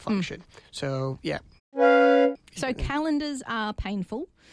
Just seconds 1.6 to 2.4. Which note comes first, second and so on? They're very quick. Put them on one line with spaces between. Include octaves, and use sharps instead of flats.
C#4 B4 F5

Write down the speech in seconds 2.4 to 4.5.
So calendars are painful,